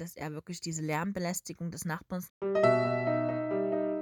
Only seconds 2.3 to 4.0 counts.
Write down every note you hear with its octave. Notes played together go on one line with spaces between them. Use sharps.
G3
D#5
B2 E5
B2
D#4
D#4
G3
D#4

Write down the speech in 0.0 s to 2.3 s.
dass er wirklich diese Lärmbelästigung des Nachbarns